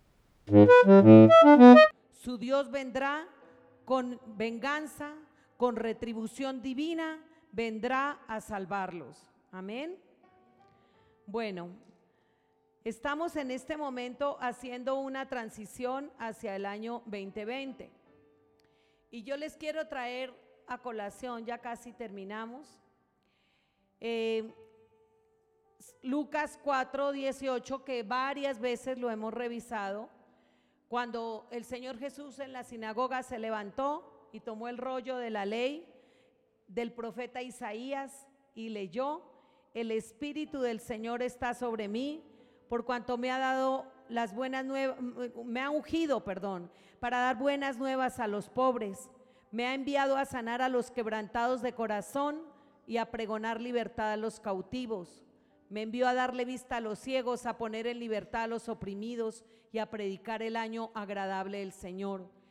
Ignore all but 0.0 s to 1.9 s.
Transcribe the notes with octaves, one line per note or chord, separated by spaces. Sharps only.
G#2
B4
G3
A2
E5
D4
B3
D#5